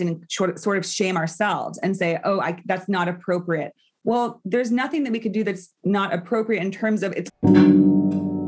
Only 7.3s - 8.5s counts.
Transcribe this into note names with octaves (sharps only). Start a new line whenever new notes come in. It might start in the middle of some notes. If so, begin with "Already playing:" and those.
G1 G2 D#3 F#3